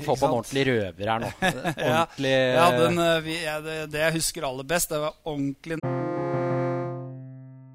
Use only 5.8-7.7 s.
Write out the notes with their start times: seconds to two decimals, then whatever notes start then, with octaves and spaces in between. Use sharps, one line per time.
5.83 C3 F3
6.00 D#3
6.17 C#3
6.33 C3
6.50 C3
6.84 C3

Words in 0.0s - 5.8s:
Få på en ordentlig røver her nå. ordentlig ja, den, uh, vi, ja, det, det, jeg husker aller best, jeg var ordentlig